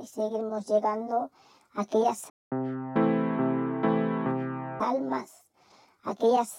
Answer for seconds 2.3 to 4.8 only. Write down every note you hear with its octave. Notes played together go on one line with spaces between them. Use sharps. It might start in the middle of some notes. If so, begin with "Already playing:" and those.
C3
E3 A3 C4 E4
C3
E3 A3 C4 E4
C3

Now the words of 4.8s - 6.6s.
almas, aquellas